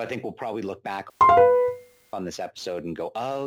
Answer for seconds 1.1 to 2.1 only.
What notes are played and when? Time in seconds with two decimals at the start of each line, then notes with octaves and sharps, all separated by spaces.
1.21 C6
1.29 F5
1.37 B4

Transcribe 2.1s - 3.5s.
on this episode and go, oh